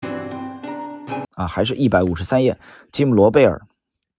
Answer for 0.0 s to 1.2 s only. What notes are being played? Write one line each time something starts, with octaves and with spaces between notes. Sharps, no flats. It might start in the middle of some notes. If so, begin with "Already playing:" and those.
G2 E3 C4 D4 F#4
C4
D4 A#5
B1 C#3 G3 C4 D4 G#5